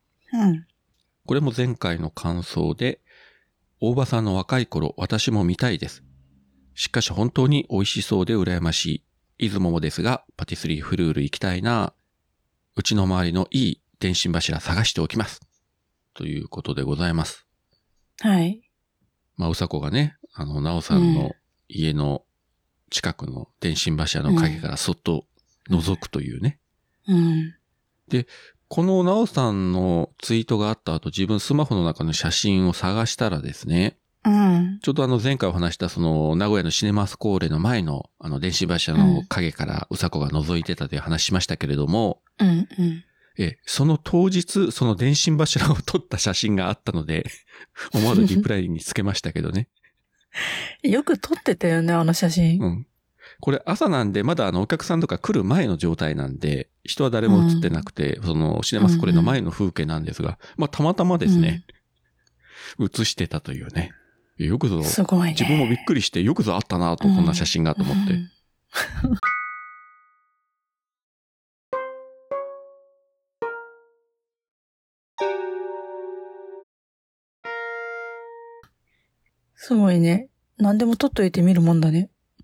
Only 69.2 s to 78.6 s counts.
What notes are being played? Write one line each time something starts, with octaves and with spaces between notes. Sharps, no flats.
D#6 F#6 B6 C#7
C5
C#5
A#4
F#4 G4 D5 G#5 A#5
A#4 F5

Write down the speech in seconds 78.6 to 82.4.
すごいね。何でも撮っといて見るもんだね。